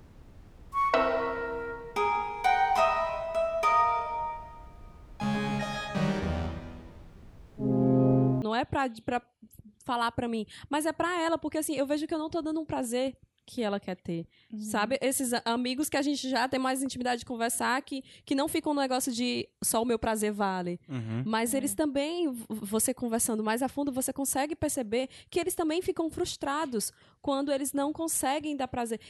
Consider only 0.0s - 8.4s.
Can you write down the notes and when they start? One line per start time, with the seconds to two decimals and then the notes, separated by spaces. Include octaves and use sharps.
0.74 C#6
0.94 E3 C4 A#4 E5
1.96 G#4 A#4
2.44 A#4 F#5 G5
2.75 D#5 E5 B5 C6
3.35 E5
3.63 A#4 D#5 F5
5.20 C#3 G#3 G#5
5.59 D#5 G#5 A#6
5.95 D#3 F#3 G3
6.22 E2
7.58 C3 F3 G#3